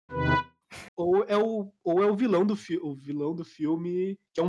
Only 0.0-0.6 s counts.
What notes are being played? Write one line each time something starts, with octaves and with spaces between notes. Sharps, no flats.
E2 C3 D#3 B4